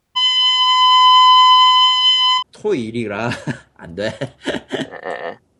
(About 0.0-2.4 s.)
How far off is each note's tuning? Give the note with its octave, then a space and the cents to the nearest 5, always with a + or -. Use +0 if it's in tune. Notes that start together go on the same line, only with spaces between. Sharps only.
B5 +45